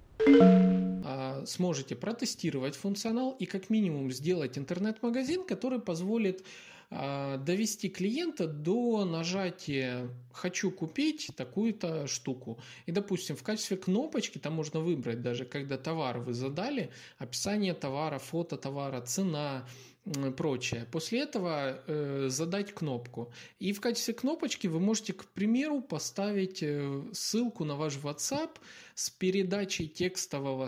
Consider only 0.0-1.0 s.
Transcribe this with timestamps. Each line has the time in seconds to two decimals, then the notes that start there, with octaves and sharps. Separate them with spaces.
0.20 A4
0.27 C#4
0.33 A#4
0.40 F#3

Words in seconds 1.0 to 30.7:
сможете протестировать функционал и как минимум сделать интернет-магазин, который позволит а, довести клиента до нажатия «хочу купить такую-то штуку». И, допустим, в качестве кнопочки там можно выбрать даже, когда товар вы задали, описание товара, фото товара, цена, прочее. После этого э, задать кнопку. И в качестве кнопочки вы можете, к примеру, поставить э, ссылку на ваш WhatsApp с передачей текстового